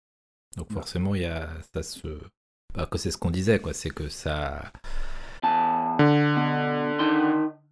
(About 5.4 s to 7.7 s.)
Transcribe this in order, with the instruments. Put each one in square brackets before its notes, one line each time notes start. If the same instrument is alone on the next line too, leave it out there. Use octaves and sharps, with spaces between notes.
[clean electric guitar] E2 A5
[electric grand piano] D3
[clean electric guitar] B2
D#3 D#4 C6